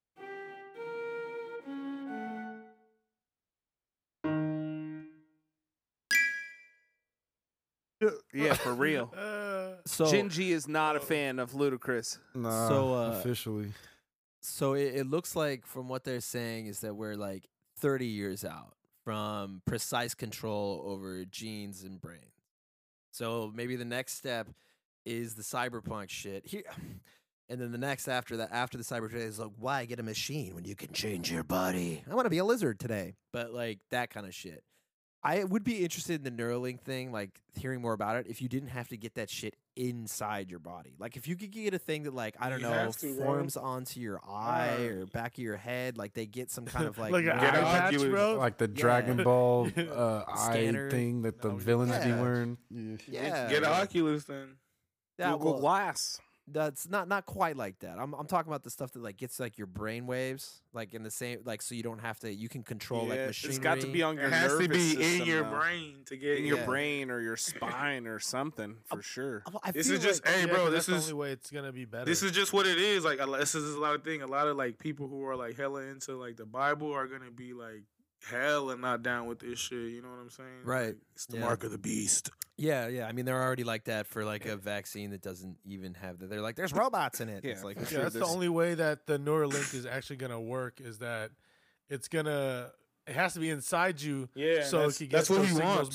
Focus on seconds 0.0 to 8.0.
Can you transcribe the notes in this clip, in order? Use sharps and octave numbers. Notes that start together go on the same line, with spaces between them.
G4
A#4
C#4
A3 F#5
D#3
G#6 B6 D7